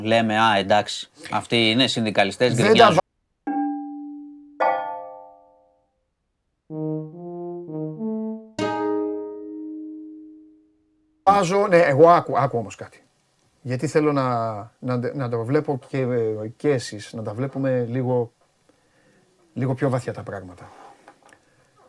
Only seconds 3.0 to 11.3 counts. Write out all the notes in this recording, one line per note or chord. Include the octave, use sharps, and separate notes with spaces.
D4
C5 D#5 F5 G5 A5 D6
D#3
F3
D#3
A3
D#4 G#4